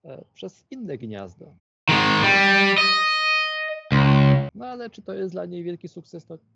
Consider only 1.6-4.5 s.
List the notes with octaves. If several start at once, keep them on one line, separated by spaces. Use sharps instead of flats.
D#3 G#3
G3
D#5
C#2